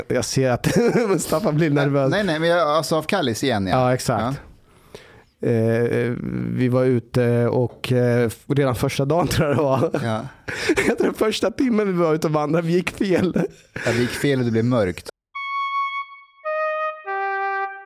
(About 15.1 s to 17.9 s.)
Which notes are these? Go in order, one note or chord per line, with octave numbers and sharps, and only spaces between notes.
C#6
D#5
G4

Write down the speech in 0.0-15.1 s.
Jag ser att Mustafa blir nervös. Nej, nej, men jag, alltså av Kallis igen. Ja, exakt. Eh, vi var ute och eh, redan första dagen tror jag det var. Ja. Jag tror första timmen vi var ute och vandrade, vi gick fel. Ja, det gick fel och det blev mörkt.